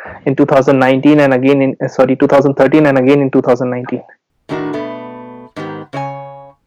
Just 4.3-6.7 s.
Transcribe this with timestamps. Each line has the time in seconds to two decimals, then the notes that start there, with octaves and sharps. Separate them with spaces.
4.49 A2 D#3 D4 F#4 A#4
4.73 B2 A3 B3
5.56 G#2 D#3 B3 G4
5.93 C#3 C#5 D#5 G#5